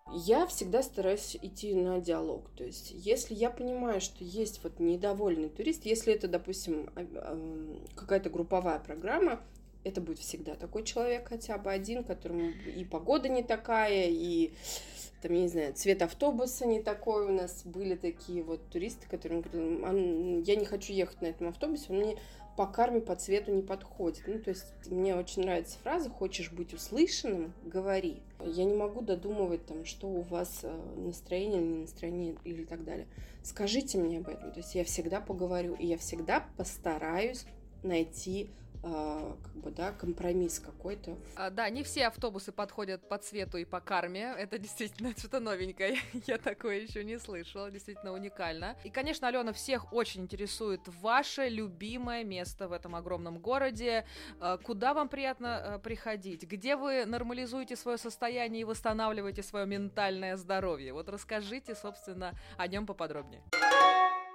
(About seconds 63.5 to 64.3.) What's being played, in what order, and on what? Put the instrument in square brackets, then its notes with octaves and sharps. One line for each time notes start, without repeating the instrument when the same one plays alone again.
[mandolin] F5
G#5
C#5
F#4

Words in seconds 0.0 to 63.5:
Я всегда стараюсь идти на диалог. То есть, если я понимаю, что есть вот недовольный турист, если если это, допустим, какая-то групповая программа, это будет всегда такой человек хотя бы один, которому и погода не такая, и там, я не знаю, цвет автобуса не такой. У нас были такие вот туристы, которые говорили, я не хочу ехать на этом автобусе, он мне по карме, по цвету не подходит. Ну, то есть мне очень нравится фраза «хочешь быть услышанным, говори». Я не могу додумывать, там, что у вас э, настроение или не настроение или так далее. Скажите мне об этом. То есть я всегда поговорю, и я всегда постараюсь найти как бы, да, компромисс какой-то. А, да, не все автобусы подходят по цвету и по карме. Это действительно что-то новенькое. Я такое еще не слышала. Действительно уникально. И, конечно, Алена, всех очень интересует ваше любимое место в этом огромном городе. А, куда вам приятно а, приходить? Где вы нормализуете свое состояние и восстанавливаете свое ментальное здоровье? Вот расскажите, собственно, о нем поподробнее.